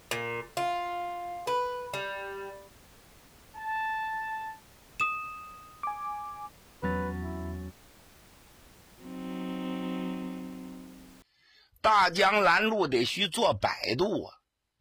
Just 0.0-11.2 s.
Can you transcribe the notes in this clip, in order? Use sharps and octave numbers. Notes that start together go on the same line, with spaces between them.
A#2
F4
B4
G3
A5
D#6 E7
G#5 D6
E2 F#3 C#4 B4 A6
E4
F#3 C4 D#4